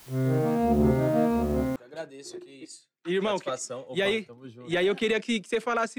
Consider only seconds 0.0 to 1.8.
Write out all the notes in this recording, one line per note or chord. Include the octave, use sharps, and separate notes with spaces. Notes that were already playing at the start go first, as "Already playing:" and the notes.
C3
D#3
A#3
D2
C3
D#3
A#3
D2
C3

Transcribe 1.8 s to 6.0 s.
Eu agradeço, que isso. Irmão, que- Satisfação. e aí- tamo junto. E aí eu queria que, que você falasse